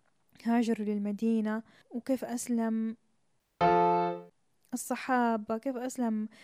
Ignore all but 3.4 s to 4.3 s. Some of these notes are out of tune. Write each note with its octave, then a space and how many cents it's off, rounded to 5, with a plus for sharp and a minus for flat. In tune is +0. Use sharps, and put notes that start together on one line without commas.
F3 +0 F4 +0 A4 -10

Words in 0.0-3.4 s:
هاجروا للمدينة وكيف أسلم